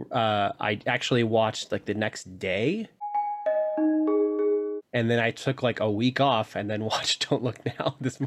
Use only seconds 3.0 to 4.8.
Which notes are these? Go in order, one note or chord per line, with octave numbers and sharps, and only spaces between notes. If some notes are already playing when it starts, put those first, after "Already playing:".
Already playing: G#5
G#5
D#5
D#4
G#4
G#4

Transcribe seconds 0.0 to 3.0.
uh, I actually watched like the next day.